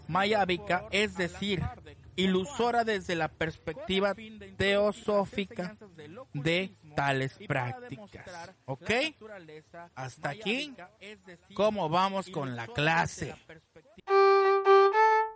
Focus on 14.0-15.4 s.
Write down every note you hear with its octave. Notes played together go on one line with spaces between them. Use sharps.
G4
G4
A4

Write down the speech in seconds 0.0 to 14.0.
mayábica, es decir, ilusora desde la perspectiva teosófica de tales prácticas. ¿Ok? Hasta aquí, ¿cómo vamos con la clase?